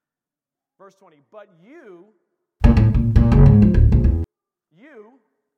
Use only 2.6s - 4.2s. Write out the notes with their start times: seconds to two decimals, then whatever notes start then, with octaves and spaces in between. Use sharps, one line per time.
2.64 A#2
2.77 A2
2.94 A#2
3.16 A#2
3.32 F#1
3.46 G#2
3.62 F3
3.74 D1
3.92 A#1
4.04 E2